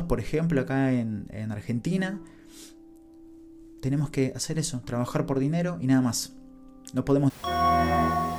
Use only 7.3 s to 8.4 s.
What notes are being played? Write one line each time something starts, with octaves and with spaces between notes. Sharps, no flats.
E2 F3 F#4 C5 F5 C#6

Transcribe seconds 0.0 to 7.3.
por ejemplo, acá en, en Argentina, tenemos que hacer eso, trabajar por dinero y nada más. No podemos